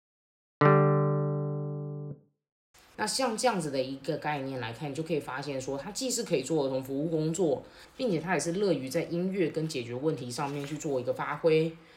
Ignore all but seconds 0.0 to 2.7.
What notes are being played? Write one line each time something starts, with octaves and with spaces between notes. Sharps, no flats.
D3 G3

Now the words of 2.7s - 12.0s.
那像这样子的一个概念来看，你就可以发现说，它既是可以做儿童服务工作，并且它也是乐于在音乐跟解决问题上面去做一个发挥。